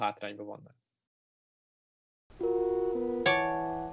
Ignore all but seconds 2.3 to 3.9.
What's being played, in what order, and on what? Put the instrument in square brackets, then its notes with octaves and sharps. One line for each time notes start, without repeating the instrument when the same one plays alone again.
[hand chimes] F4 A#4 [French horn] F#4
[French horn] B3
[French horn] E3 [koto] C#5 D5 A5 [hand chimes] F#5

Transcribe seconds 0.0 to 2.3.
hátrányban vannak.